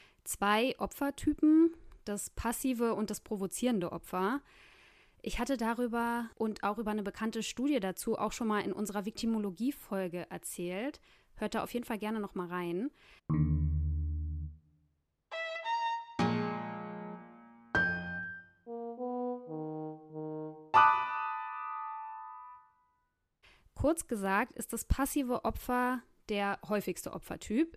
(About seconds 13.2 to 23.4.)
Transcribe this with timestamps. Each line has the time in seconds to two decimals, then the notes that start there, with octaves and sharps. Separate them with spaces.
13.30 D#2 D3
15.31 E5
15.65 A#5
16.19 A#2 F3 G#3 C#5
17.75 F2 D#5 G6
18.67 A#3
18.98 B3
19.48 D#3
20.12 D#3
20.74 A5 B5 D6 D#6 F#6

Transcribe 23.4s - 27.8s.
Kurz gesagt ist das passive Opfer der häufigste Opfertyp.